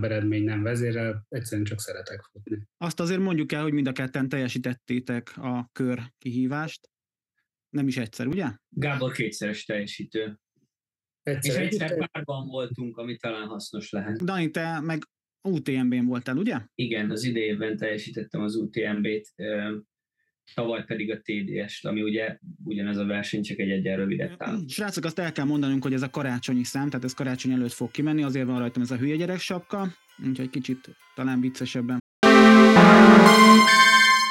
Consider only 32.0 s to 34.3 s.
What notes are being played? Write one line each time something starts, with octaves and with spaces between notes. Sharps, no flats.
A3 C4 G4
F3 G3 G#3
C6
G6 A6 C#7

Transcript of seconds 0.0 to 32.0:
eredmény nem vezérel, egyszerűen csak szeretek futni. Azt azért mondjuk el, hogy mind a ketten teljesítettétek a kör kihívást. Nem is egyszer, ugye? Gábor kétszeres teljesítő. Egyszer, És egyszer párban voltunk, ami talán hasznos lehet. Dani, te meg UTMB-n voltál, ugye? Igen, az idejében teljesítettem az UTMB-t tavaly pedig a TDS, ami ugye ugyanez a verseny, csak egy egyen rövidebb táv. Srácok, azt el kell mondanunk, hogy ez a karácsonyi szám, tehát ez karácsony előtt fog kimenni, azért van rajtam ez a hülye gyerek sapka, úgyhogy kicsit talán viccesebben